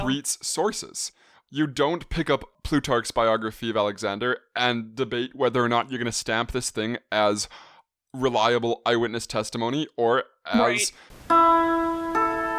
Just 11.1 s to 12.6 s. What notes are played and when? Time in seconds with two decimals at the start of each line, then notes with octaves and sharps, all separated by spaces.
11.30 E4
12.15 A4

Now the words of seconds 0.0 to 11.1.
treats sources. You don't pick up Plutarch's biography of Alexander and debate whether or not you're going to stamp this thing as reliable eyewitness testimony or as right.